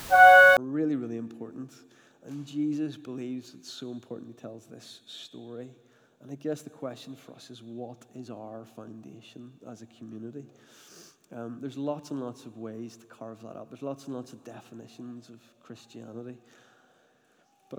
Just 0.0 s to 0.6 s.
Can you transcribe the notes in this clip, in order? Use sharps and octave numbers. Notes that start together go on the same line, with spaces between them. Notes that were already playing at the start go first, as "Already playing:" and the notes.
C#5 F#5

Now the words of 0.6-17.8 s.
really, really important. And Jesus believes it's so important he tells this story. And I guess the question for us is what is our foundation as a community? Um, there's lots and lots of ways to carve that up. There's lots and lots of definitions of Christianity. But